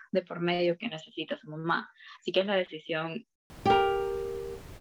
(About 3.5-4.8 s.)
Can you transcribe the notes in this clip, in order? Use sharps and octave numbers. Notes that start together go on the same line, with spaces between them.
G4 A#4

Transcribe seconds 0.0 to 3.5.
de por medio que necesita a su mamá. Así que es la decisión